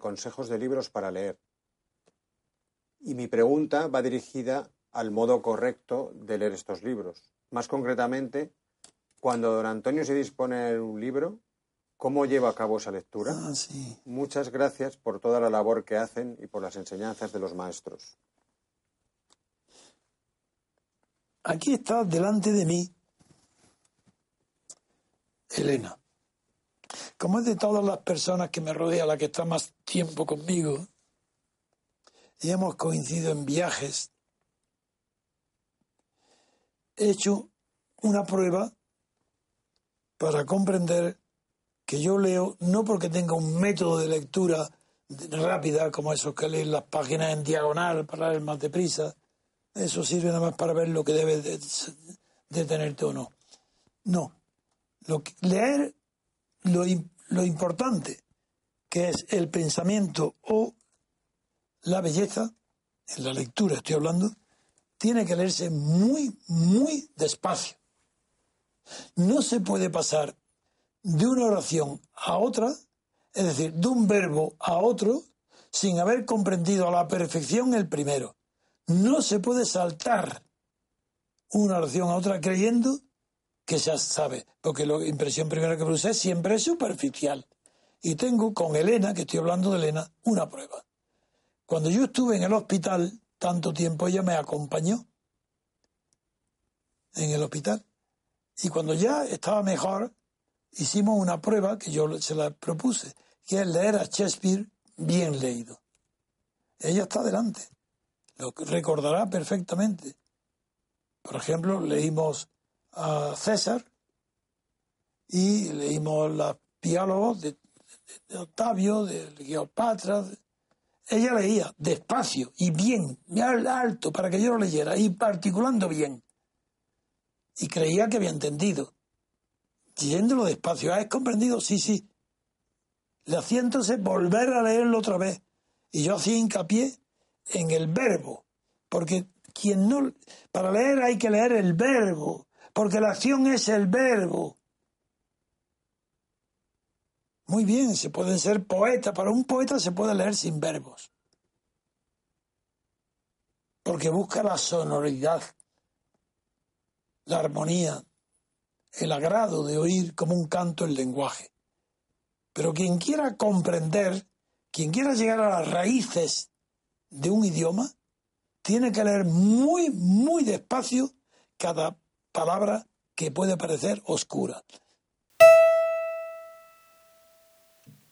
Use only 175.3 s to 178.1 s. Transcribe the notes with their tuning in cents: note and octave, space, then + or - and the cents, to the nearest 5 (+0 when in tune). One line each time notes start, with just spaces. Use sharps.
E5 -5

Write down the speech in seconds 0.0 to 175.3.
consejos de libros para leer. Y mi pregunta va dirigida al modo correcto de leer estos libros. Más concretamente, cuando don Antonio se dispone de un libro, ¿cómo lleva a cabo esa lectura? Ah, sí. Muchas gracias por toda la labor que hacen y por las enseñanzas de los maestros. Aquí está delante de mí Elena. Como es de todas las personas que me rodean la que está más tiempo conmigo, y hemos coincidido en viajes, he hecho una prueba para comprender que yo leo no porque tenga un método de lectura rápida como esos que leen las páginas en diagonal para leer más deprisa, eso sirve nada más para ver lo que debe de, detenerte o no. No, leer lo, lo importante que es el pensamiento o la belleza, en la lectura estoy hablando, tiene que leerse muy, muy despacio. No se puede pasar de una oración a otra, es decir, de un verbo a otro, sin haber comprendido a la perfección el primero. No se puede saltar una oración a otra creyendo que ya sabe, porque la impresión primera que produce siempre es superficial. Y tengo con Elena, que estoy hablando de Elena, una prueba. Cuando yo estuve en el hospital, tanto tiempo ella me acompañó en el hospital. Y cuando ya estaba mejor, hicimos una prueba que yo se la propuse, que es leer a Shakespeare bien leído. Ella está delante, lo recordará perfectamente. Por ejemplo, leímos a César y leímos los diálogos de, Octavio, de Cleopatra, ella leía despacio y bien, alto, para que yo lo leyera, y articulando bien. Y creía que había entendido. Yéndolo despacio, ¿has comprendido? Sí, sí. Le hacía entonces volver a leerlo otra vez. Y yo hacía hincapié en el verbo. Porque quien no. Para leer hay que leer el verbo. Porque la acción es el verbo. Muy bien, se pueden ser poetas. Para un poeta se puede leer sin verbos. Porque busca la sonoridad, la armonía, el agrado de oír como un canto el lenguaje. Pero quien quiera comprender, quien quiera llegar a las raíces de un idioma, tiene que leer muy, muy despacio cada palabra que puede parecer oscura.